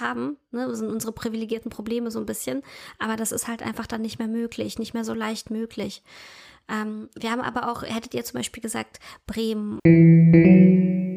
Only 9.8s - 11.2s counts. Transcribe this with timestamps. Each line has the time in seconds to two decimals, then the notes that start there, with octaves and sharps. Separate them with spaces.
9.85 E3
10.33 E3
10.45 F#3